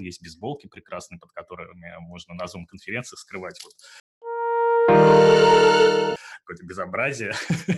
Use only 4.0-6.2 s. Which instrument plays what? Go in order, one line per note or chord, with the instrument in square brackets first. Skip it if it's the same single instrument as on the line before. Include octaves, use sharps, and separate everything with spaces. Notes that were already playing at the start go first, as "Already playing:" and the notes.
[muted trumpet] A#4
[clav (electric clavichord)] D#3 G3 F4 [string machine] A4 F6 F#6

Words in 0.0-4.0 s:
Есть бейсболки прекрасные, под которыми можно на Zoom-конференциях скрывать вот